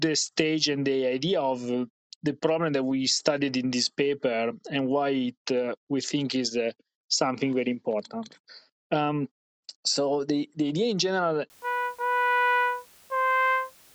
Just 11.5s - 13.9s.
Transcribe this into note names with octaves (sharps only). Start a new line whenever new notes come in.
B4
B4
C5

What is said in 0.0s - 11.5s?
the stage and the idea of uh, the problem that we studied in this paper and why it uh, we think is uh, something very important. Um, so the, the idea in general